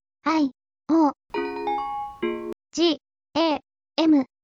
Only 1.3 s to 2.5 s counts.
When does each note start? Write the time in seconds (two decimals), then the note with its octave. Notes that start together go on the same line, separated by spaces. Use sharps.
1.34 C#4 F4 G#4 A#5
1.45 A#5
1.56 A#5
1.67 G#5
1.78 C#6
2.22 A#3 F4 G#4